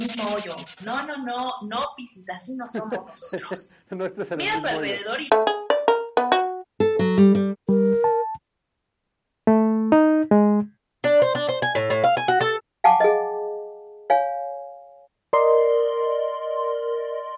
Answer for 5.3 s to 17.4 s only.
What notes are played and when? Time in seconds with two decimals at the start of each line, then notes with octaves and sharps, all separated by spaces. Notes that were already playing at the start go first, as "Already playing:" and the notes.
5.32 A3
5.47 G#4
5.70 D5
5.88 A#4
6.17 B3
6.32 F#4
6.80 A4
6.99 F#3
7.18 G3
7.35 G3
7.69 G3 A#4
8.04 A5
9.47 A3
9.92 D#4
10.31 G#3
11.04 D4
11.22 C5
11.35 D4
11.49 C5
11.62 G#5
11.75 A2
11.90 A2
12.04 F5
12.17 G#5
12.28 F#4
12.41 A4
12.84 F5 F#5 G#5 A5 C#6 D6
13.00 G#4 D#5
14.10 C#5 F5 G#5
15.33 A#4 D5 D#5 C6